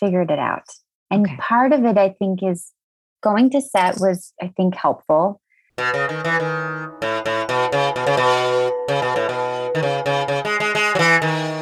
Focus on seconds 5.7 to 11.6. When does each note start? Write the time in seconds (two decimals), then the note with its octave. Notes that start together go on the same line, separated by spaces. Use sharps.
5.78 B2
5.94 C#3
6.09 D#3
6.24 E3
6.40 D#3
7.02 A2
7.26 A2
7.49 B2
7.72 C#3
7.96 B2
8.07 C#3
8.17 B2
8.88 C#3
9.02 B2
9.16 A2
9.29 B2
9.75 D#3
9.83 C#3
10.06 C#3
10.28 C#3
10.45 G#3
10.60 G#3
10.75 G#3
10.95 F#3
10.99 E3
11.22 D#3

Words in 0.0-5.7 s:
figured it out. And Okay. part of it, I think, is going to set was, I think, helpful.